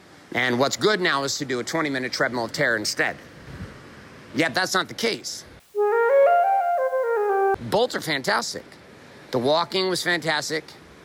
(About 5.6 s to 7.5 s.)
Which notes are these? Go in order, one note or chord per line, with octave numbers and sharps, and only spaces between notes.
G#4
A#4
C#5
F5
G5
F5
C5
C5
A#4
G#4
G4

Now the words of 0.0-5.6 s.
And what's good now is to do a 20 minute treadmill of terror instead. Yet that's not the case.